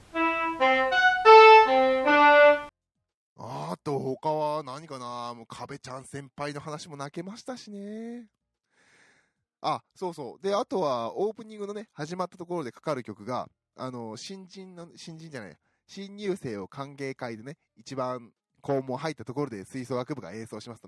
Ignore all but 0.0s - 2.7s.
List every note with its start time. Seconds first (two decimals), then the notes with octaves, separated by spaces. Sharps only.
0.15 E4
0.61 C4
0.92 F#5
1.26 A4
1.67 C4
2.05 D4